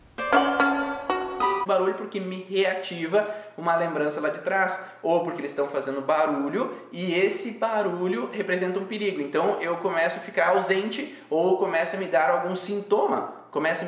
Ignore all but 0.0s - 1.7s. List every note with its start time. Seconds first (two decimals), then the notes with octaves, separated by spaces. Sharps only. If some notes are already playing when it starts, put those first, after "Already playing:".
0.18 C5 D5
0.33 C#4 D5 E5 F#5 G5 C6
0.60 C#4 A5
1.10 F#4
1.40 G4 B5 D#6